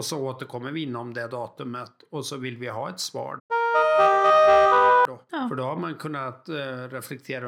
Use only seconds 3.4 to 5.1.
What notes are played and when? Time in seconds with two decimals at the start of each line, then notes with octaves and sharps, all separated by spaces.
3.51 A#4
3.75 D#5
3.99 G4
4.24 D#5
4.47 G4
4.72 B4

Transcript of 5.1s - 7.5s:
då. Ja. För då har man kunnat eh, reflektera